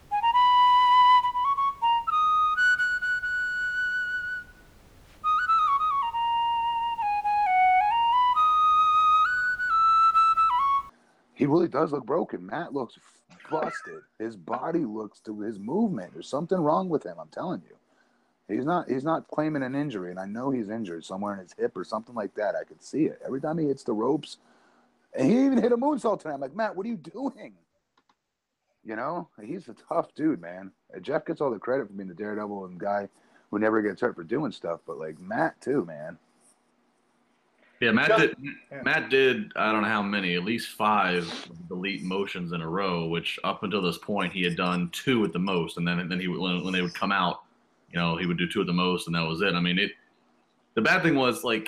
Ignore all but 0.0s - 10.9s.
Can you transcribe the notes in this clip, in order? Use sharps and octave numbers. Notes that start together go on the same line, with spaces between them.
G#5
A#5
B5
B5
B5
C#6
C#6
A#5
E6
D#6
F#6
F#6
F#6
F#6
D#6
F#6
E6
D#6
C#6
D#6
C#6
A#5
A#5
A#5
G#5
G#5
F#5
G#5
A#5
B5
D#6
F#6
F#6
E6
E6
E6
B5
C#6